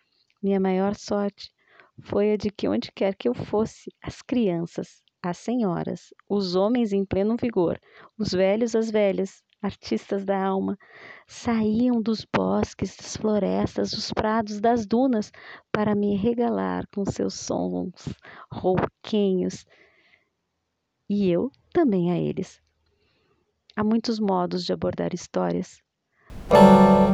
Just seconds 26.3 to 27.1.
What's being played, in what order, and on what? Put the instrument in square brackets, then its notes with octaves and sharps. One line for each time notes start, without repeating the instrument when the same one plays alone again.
[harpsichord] D2 F#3 [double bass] G3 [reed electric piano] B4 D5 A5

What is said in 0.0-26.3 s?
Minha maior sorte foi a de que onde quer que eu fosse, as crianças, as senhoras, os homens em pleno vigor, os velhos, as velhas, artistas da alma, saíam dos bosques, das florestas, dos prados, das dunas para me regalar com seus sons rouquenhos. E eu também a eles. Há muitos modos de abordar histórias.